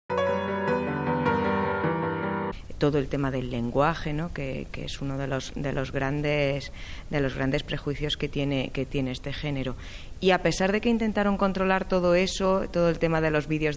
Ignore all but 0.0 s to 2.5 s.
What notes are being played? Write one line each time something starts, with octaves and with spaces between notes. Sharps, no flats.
F#2 B4
C#5
G3 B4
G3
E2 B4
D3
E2
G2 A#4
G3
G3
E3
G2
G3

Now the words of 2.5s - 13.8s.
todo el tema del lenguaje, ¿no? que, que, es uno de los, de los grandes de los grandes prejuicios que tiene que tiene este género y a pesar de que intentaron controlar todo eso, todo el tema de los vídeos